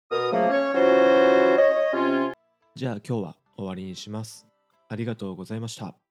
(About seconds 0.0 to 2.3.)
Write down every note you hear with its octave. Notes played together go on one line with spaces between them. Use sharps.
B2 A#4 D#6
C#3 F3 F#3 A3 A#3
C#4 C#5
E3 F#3 C#4 F4 F#4 C5
C#5 D#5
C3 C#4 F4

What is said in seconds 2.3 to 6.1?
じゃあ今日は終わりにします。ありがとうございました。